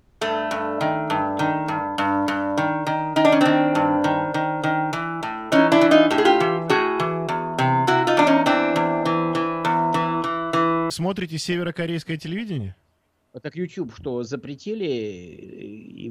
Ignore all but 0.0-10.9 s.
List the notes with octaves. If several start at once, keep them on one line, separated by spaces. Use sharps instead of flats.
G2 A3
G2
D#3
G2
D#3
G2
G2
G2
D#3
D#3
D#3 D#4
D4
C#4
D#3 C4 D4
G2
D#3
D#3
D#3
E3
A2
E3 C#4 D#4
D4 E4
E3
D#4 F4
A2 G4
G#4
F4 G4
E3
A2 F#4 G#4
E3
E2
C3
C3 E4 F#4
D#4 F4
E2 D4
C#4 D#4
E3 C4 D4
E2
E3
E3
E2
E3
E3
E3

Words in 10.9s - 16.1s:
смотрите северокорейское телевидение? Так YouTube что, запретили? И,